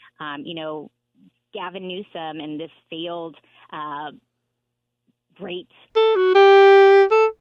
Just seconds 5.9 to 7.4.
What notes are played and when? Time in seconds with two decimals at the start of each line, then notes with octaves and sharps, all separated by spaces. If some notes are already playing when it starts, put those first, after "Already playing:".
5.96 A4
6.16 F#4
6.35 G4
7.11 A4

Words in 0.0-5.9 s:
Um, you know, Gavin Newsom and this failed uh, great